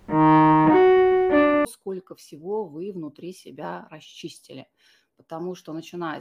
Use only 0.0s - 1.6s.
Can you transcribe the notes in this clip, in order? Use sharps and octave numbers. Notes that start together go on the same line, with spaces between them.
D#3
F#4
D4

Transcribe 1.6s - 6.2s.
сколько всего вы внутри себя расчистили. Потому что начиная